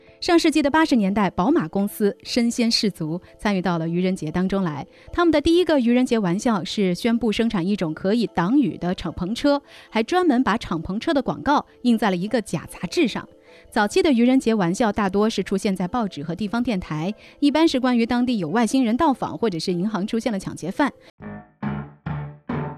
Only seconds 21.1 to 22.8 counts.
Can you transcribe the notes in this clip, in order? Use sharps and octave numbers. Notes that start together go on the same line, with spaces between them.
G#1 G#2
D2 D3 G#3
D2 D3 E3
E1 E2 D3 B3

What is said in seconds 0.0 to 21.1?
上世纪的八十年代，宝马公司身先士卒，参与到了愚人节当中来。他们的第一个愚人节玩笑是宣布生产一种可以挡雨的敞篷车，还专门把敞篷车的广告印在了一个假杂志上。早期的愚人节玩笑大多是出现在报纸和地方电台，一般是关于当地有外星人到访，或者是银行出现了抢劫犯，